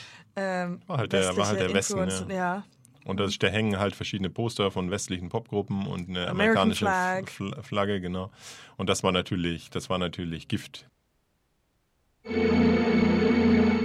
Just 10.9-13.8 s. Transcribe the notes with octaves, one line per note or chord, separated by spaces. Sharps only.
F2 G#3 A#3 B3 A4 C#7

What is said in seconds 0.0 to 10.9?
ähm, War halt der- war halt der Westen, Influence- ja. Und da da hängen halt verschiedene Poster von westlichen Popgruppen und eine American amerikanische Flag. Fl- Flagge, genau. Und das war natürlich, das war natürlich Gift.